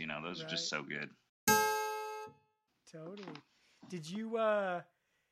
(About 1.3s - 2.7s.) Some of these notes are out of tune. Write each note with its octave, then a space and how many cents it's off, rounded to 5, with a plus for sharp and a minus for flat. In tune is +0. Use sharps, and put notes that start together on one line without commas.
A4 -40 C5 +40